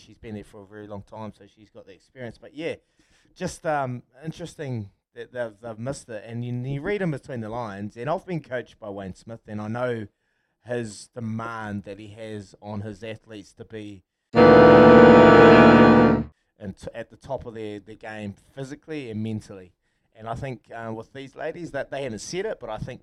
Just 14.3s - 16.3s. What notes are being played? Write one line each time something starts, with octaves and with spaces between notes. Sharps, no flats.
D2 A#2 D#3 E3 A#3 B3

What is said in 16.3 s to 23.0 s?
and t- at the top of their, their game physically and mentally. And I think uh, with these ladies that they haven't said it, but I think